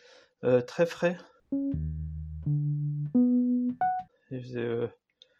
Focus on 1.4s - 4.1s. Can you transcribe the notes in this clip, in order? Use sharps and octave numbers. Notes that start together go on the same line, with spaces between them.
C#4
D#2
D3
B3
F#5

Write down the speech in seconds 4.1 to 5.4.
il faisait